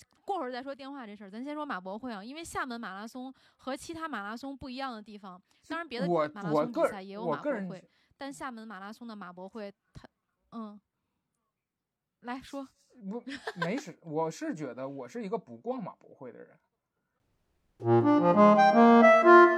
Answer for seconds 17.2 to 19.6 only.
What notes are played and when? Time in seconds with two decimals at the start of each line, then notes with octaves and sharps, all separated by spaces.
17.82 A#2
18.03 D4
18.19 F3
18.34 G#3
18.58 G5
18.74 A#3
19.02 E5
19.25 F4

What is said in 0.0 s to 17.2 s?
过会儿再说电话这事儿，咱先说马博会啊，因为厦门马拉松和其他马拉松不一样的地方，当然别的我马拉松比赛也有我个人马博会，但厦门马拉松的马博会，它，嗯，来说，不没事，我是觉得我是一个不逛马博会的人，